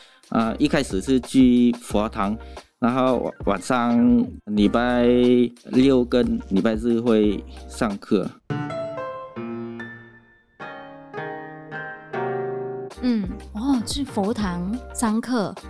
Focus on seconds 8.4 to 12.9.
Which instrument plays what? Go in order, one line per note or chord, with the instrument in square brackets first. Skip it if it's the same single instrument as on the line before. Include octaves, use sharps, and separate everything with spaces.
[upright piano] D3
E5
C5
A#2
A6
[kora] D#3 C#4 D#5
D#3 G#4
D#3 C4 C5
C3 D#3 F#3 A#3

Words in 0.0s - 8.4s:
啊、呃，一开始是去佛堂，然后晚上礼拜六跟礼拜日会上课。